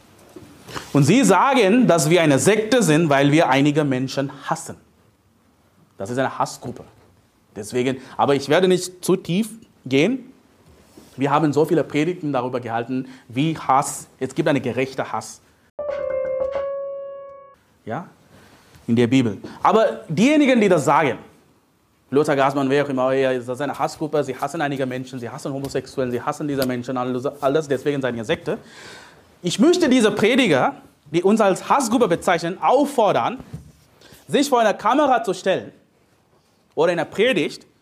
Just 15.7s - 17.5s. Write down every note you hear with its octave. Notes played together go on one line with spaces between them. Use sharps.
D5
C#5
C5
C5
C5
C#5
C#5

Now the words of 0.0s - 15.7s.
Und sie sagen, dass wir eine Sekte sind, weil wir einige Menschen hassen. Das ist eine Hassgruppe. Deswegen, aber ich werde nicht zu tief gehen. Wir haben so viele Predigten darüber gehalten, wie Hass, es gibt einen gerechten Hass.